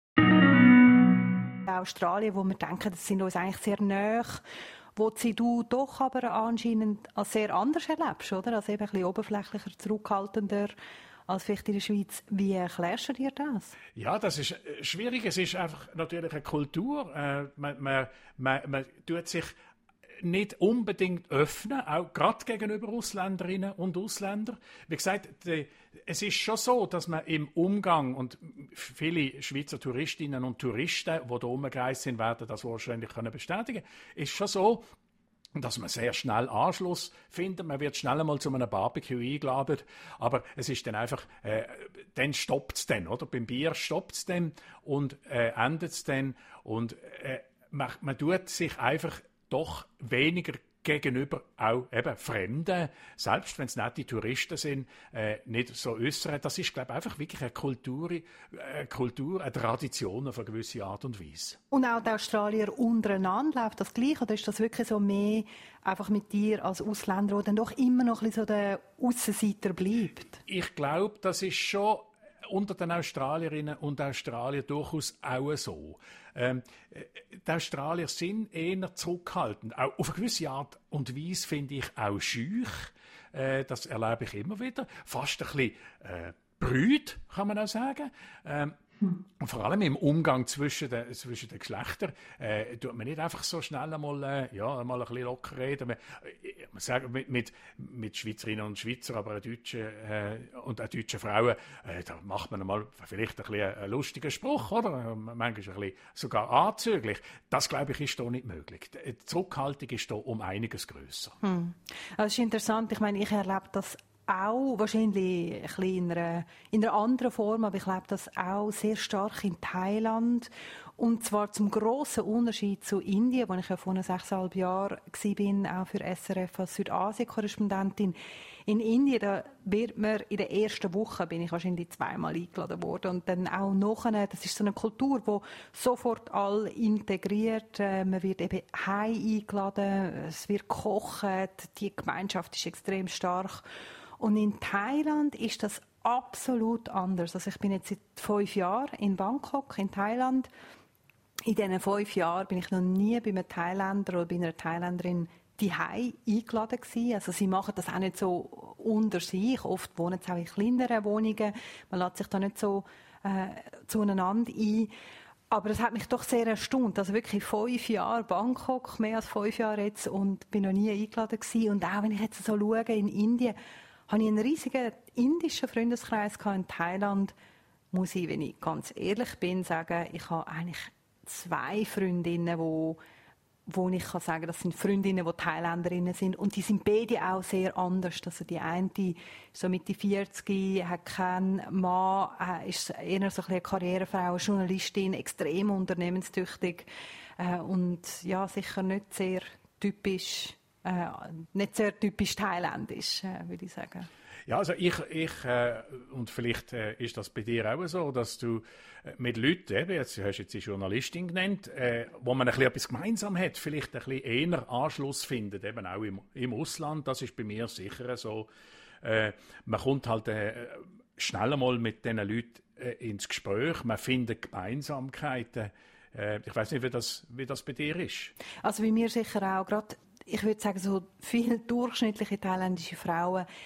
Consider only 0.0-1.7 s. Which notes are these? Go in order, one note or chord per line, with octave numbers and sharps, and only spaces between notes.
A#2 F#3 D#4
D#4
C#4
B3
B2 F#3